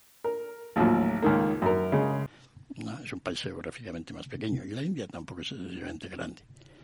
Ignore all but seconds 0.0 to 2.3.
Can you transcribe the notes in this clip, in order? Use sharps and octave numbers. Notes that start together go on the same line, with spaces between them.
A#4
A1 D#2 F3 F#3
C#2 D#3 A#3
F#2 A#4
C#3 G#3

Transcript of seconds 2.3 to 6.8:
¿no? Es un país geográficamente más pequeño y la India tampoco es excesivamente grande.